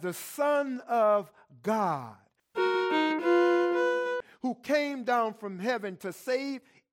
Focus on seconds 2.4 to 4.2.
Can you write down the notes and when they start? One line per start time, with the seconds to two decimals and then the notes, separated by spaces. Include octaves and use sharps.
2.57 F#4 A#4
2.91 D#4
3.21 F4 B4
3.74 B4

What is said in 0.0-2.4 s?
the Son of God,